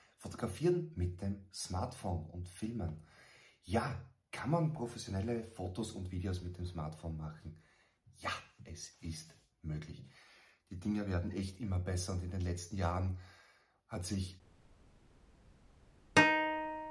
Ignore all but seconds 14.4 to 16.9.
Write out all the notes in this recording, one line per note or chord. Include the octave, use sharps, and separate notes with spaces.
D#4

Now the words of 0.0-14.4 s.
Fotografieren mit dem Smartphone und Filmen. Ja, kann man professionelle Fotos und Videos mit dem Smartphone machen? Ja, es ist möglich. Die Dinge werden echt immer besser und in den letzten Jahren hat sich